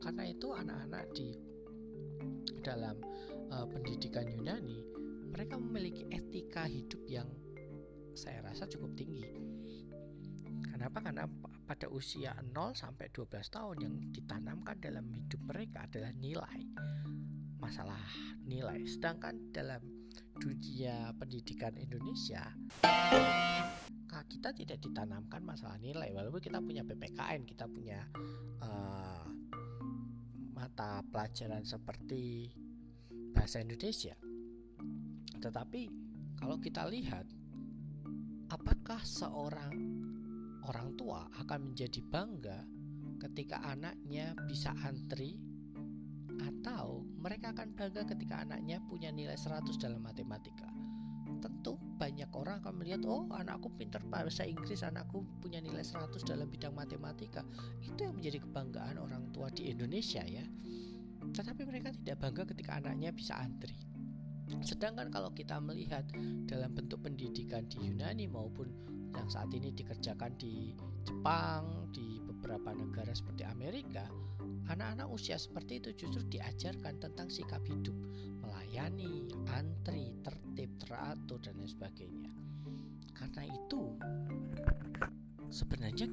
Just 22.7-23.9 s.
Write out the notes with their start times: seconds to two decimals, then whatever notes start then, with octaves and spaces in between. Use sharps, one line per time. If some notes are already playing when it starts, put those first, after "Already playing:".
22.84 F3 B3 E5 F5 G5 A5
23.12 C4 A4 D5